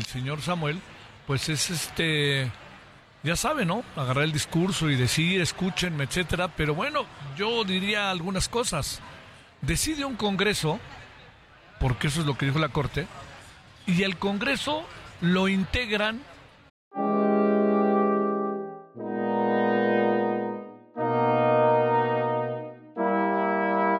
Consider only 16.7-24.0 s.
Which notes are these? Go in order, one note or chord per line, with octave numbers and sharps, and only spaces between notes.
E3 G#3 C#4 G4
A#2 G#3 B3 D#4
B2 A#3 D#4
G3 A#3 E4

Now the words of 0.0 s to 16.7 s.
señor Samuel, pues es este, ya sabe, ¿no? Agarrar el discurso y decir, escúchenme, etcétera. Pero bueno, yo diría algunas cosas. Decide un Congreso, porque eso es lo que dijo la Corte, y el Congreso lo integran